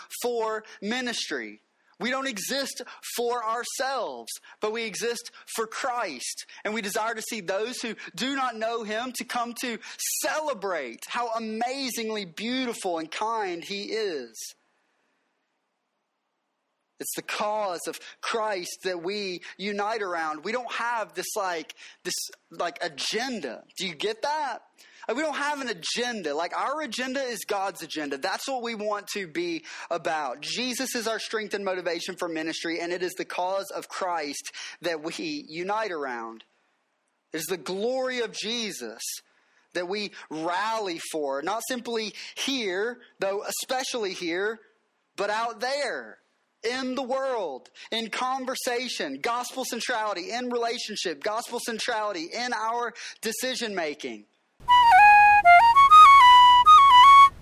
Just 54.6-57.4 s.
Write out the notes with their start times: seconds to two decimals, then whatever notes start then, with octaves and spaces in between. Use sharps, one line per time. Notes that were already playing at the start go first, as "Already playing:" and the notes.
54.69 B5
54.83 A#5
54.92 F#5
54.99 G#5
55.44 F5
55.60 A#5
55.75 C#6
55.90 D#6
56.05 C#6
56.21 B5
56.66 D#6
56.78 C#6
56.91 B5
57.04 C#6